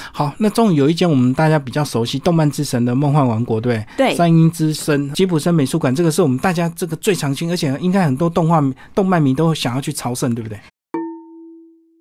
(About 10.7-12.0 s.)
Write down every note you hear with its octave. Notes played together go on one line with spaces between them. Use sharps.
E4